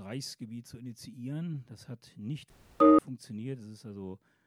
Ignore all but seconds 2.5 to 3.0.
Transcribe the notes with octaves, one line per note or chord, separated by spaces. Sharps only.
D#4 A#4 C#5 D#6